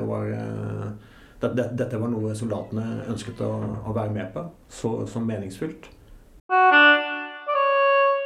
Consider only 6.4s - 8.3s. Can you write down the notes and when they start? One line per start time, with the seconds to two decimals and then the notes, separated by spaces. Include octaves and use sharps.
6.51 F#4
6.71 D4
7.47 D5
7.54 C#5